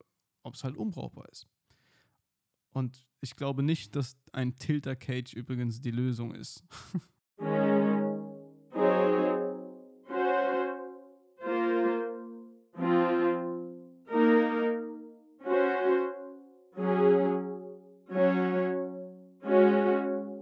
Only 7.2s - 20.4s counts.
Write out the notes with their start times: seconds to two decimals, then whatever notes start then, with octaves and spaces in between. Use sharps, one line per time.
7.42 D#3 G#3 C#4
8.76 F#3 C4 D#4 G#4 C#5
10.10 C#4 F#4 C5
11.44 A#3 F4 C5
12.77 F3 C4 F4
14.11 A#3 D#4 A#4
15.44 C#4 F#4 C5
16.78 F#3 C#4 G#4
18.11 F#3 C#4 F#4 C#5
19.46 G#3 C#4 F#4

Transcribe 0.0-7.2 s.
äh, ob es halt unbrauchbar ist. Und ich glaube nicht, dass ein Tilter Cage übrigens die Lösung ist.